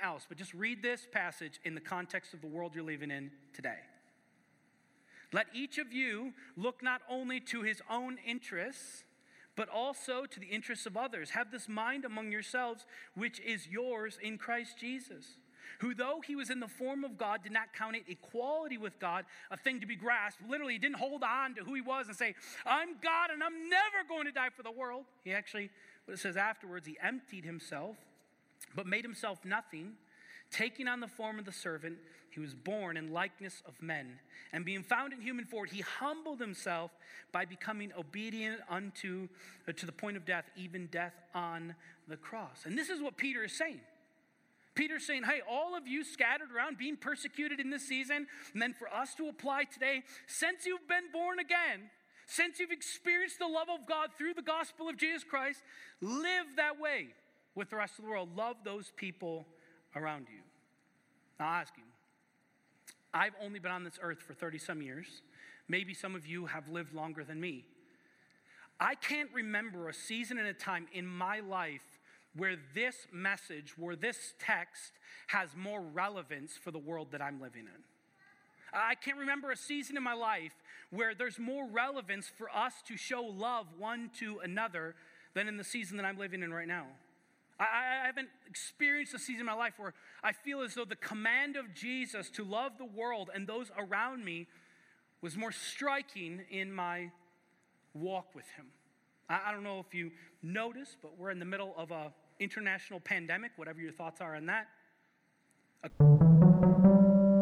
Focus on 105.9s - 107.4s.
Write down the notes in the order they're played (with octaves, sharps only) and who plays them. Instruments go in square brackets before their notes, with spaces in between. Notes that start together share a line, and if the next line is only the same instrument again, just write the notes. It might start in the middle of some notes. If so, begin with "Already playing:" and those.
[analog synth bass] D3
E3
F#3
F#3
G3